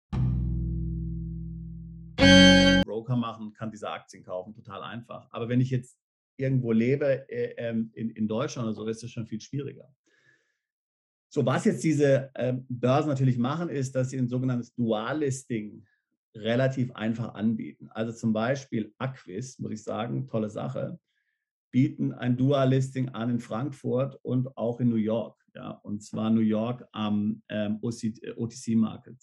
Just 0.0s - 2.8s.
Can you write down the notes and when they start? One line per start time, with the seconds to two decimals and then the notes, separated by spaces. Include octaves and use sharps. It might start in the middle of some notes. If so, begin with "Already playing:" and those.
0.13 B1 E3
2.19 F#1 F#3 C#4 G6